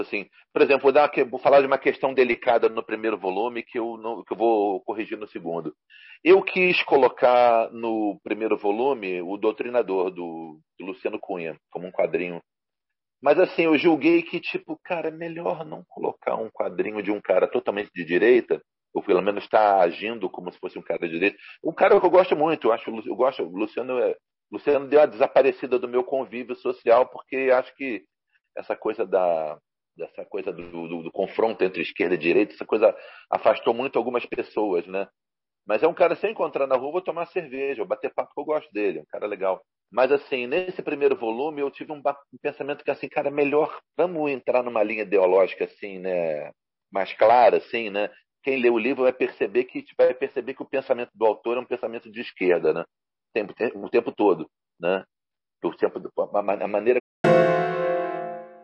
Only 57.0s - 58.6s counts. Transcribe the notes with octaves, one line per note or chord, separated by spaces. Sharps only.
E3 F3 A3 F4 F#4 C5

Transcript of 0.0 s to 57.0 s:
Assim, por exemplo, vou, dar, vou falar de uma questão delicada no primeiro volume que eu, não, que eu vou corrigir no segundo. Eu quis colocar no primeiro volume o Doutrinador do, do Luciano Cunha, como um quadrinho. Mas assim, eu julguei que, tipo, cara, é melhor não colocar um quadrinho de um cara totalmente de direita, ou pelo menos está agindo como se fosse um cara de direita. Um cara que eu gosto muito, eu acho, eu gosto, o Luciano é, Luciano deu a desaparecida do meu convívio social porque acho que essa coisa da dessa coisa do, do, do, confronto entre esquerda e direita, essa coisa afastou muito algumas pessoas, né? Mas é um cara, se eu encontrar na rua, vou tomar cerveja, vou bater papo eu gosto dele, é um cara legal. Mas assim, nesse primeiro volume eu tive um, um pensamento que assim, cara, melhor vamos entrar numa linha ideológica assim, né, mais clara assim, né? Quem lê o livro vai perceber que vai perceber que o pensamento do autor é um pensamento de esquerda, né? O tempo, o tempo todo, né? Do tempo, a maneira